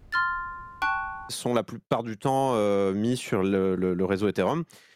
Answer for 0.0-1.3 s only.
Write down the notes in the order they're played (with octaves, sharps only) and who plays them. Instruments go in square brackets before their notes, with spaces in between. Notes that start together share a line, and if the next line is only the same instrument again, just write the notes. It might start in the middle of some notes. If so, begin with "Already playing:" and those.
[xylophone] C6 F6 A6
G5 A5 C#6 F#6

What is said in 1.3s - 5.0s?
sont la plupart du temps mis sur le, le réseau Ethereum.